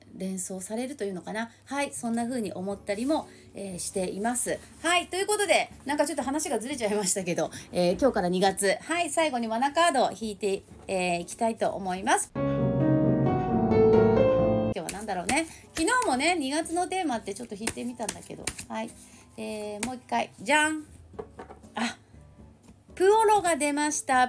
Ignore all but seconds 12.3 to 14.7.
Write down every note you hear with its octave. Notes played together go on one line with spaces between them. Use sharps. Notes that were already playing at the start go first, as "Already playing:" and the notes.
C#2 C#4
C3 F#3 A#3
C#2 D#4
C3 F#3 A#3
A1 F#4
A2 F#3 A#3
A1 A4
A2 F#3 A#3 A#4
A#1 C5
A2 F3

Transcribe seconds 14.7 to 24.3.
今日は何だろうね。昨日もね2月のテーマってちょっと引いてみたんだけど。はい、えー、もう一回。じゃん。あプオロが出ました。